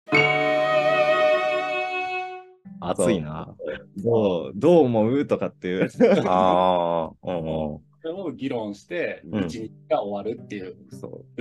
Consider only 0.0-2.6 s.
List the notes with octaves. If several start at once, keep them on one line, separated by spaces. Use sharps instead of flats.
D3 F#4 D#5 C#7 F7